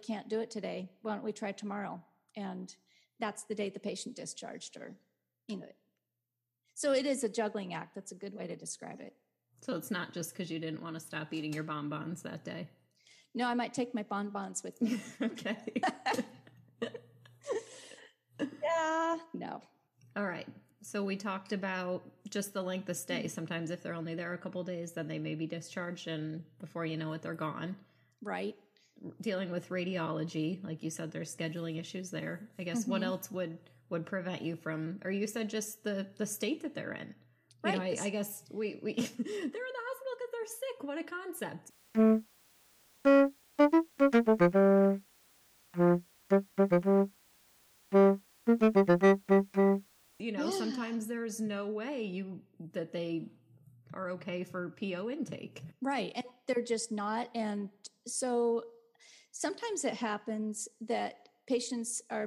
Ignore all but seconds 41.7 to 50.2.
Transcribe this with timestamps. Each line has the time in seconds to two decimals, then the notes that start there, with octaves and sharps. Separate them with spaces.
41.97 A3
43.05 C#4
43.59 D4
43.73 E4
44.00 C#4
44.13 A#3
44.27 A3
44.40 F3
44.54 G3
45.76 F3
46.31 G3
46.58 G3
46.71 F3
46.85 G3
47.94 G3
48.48 A#3
48.62 A3
48.75 G3
48.88 F3
49.02 G3
49.30 G3
49.57 G3